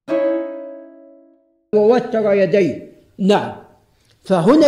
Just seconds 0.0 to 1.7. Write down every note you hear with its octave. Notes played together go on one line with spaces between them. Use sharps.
C#4 D#4 E4 C#5